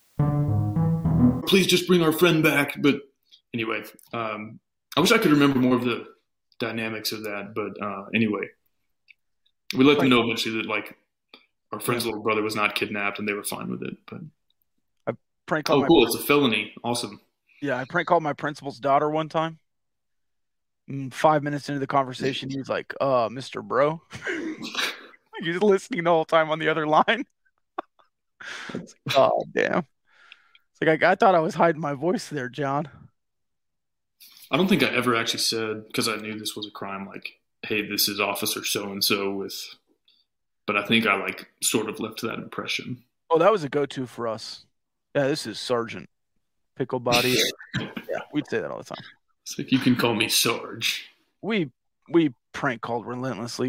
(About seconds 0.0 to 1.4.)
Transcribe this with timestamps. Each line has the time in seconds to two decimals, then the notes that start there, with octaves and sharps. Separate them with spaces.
0.19 D3
0.48 G#2
0.76 E3
1.04 E2 E3
1.09 B2
1.19 B3